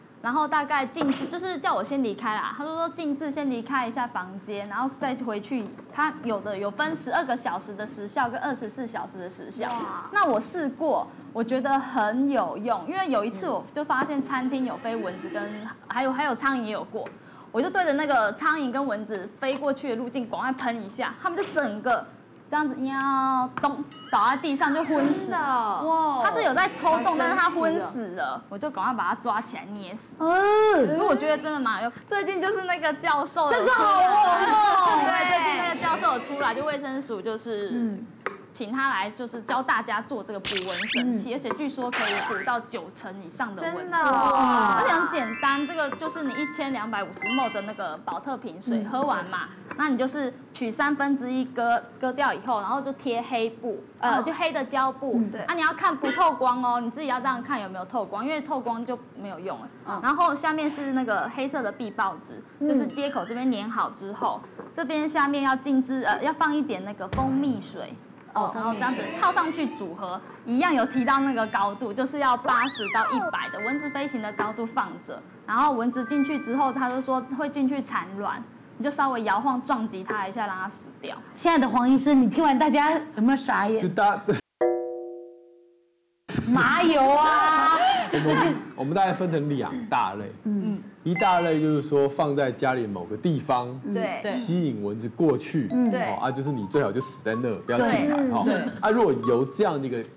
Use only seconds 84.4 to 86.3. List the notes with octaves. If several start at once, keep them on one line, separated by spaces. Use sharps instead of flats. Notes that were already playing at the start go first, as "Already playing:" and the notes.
F4 B4 D5 D#5 F#5 D6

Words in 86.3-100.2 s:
麻油啊，我们大概分成两大类，嗯，一大类就是说放在家里某个地方，对，吸引蚊子过去，嗯，对，啊，就是你最好就死在那，不要进来，哈，对，啊，如果有这样的一个。